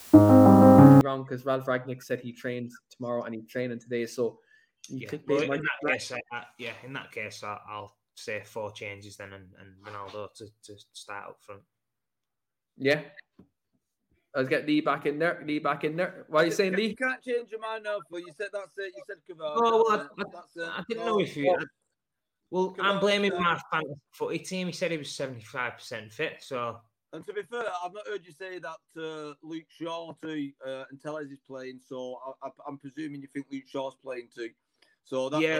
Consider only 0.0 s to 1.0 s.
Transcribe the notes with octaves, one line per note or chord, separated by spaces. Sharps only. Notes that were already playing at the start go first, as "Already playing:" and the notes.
G#2
C4
G3
C4
C#3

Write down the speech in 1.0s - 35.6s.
wrong because Ralf Rangnick said he trained tomorrow and he's training today. So, yeah, well, in that case, I, yeah, in that case, I, will say four changes then and, and Ronaldo to, to start up front. Yeah, Let's get Lee back in there. Lee back in there. Why are you saying Lee? You can't change your mind now, but you said that's it. You said Cavani. Oh, well, I, that's it. I didn't know if you. well, Cavani, I'm blaming my fantasy footy team. He said he was 75% fit. So. And to be fair, I've not heard you say that to Luke Shaw too uh, and Telles is playing. So I, am presuming you think Luke Shaw's playing too. So that's yeah,